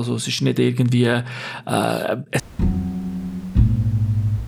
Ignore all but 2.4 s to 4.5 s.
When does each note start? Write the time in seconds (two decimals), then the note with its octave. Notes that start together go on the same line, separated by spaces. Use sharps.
2.59 F2 F#3
3.55 A#1 G#2